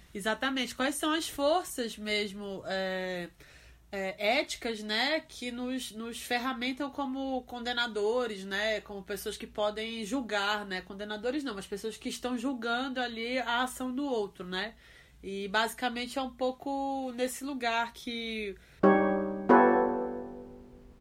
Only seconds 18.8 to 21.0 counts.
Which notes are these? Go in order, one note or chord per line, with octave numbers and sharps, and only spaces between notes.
G3 D#4 G4 C#5
B3 F4 G4 A4 B4 C#5